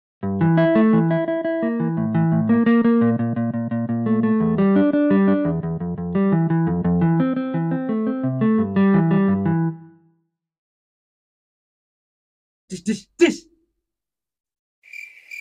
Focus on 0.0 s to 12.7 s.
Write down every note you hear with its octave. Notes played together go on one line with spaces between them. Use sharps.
G2
E3
E4
A3
E3
E4
E4
E4
A#3
E3
A2
E3
A2
A#3
A#3
A#3
A#2
A#2
A#2
A#2
A#2
A#2
A3
A3
E2
G3
D4
D4
G3
D4
E2
E2
F2
F2
G3
E3
E3
F2
F2
E3
C4
C4
E3
C4
A3
C4
C3
A3
G2
G3
E3
G3
G2
E3